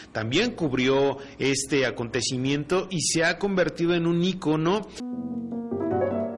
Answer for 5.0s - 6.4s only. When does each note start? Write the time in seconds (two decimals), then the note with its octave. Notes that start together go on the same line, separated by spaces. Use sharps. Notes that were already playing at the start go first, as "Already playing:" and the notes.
Already playing: B3
5.12 F#1
5.31 A#3
5.52 A#3
5.71 G1 G4
5.80 E4
5.91 G2 F#4
6.01 C#5
6.11 A#3 E5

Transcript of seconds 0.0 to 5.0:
también cubrió este acontecimiento y se ha convertido en un ícono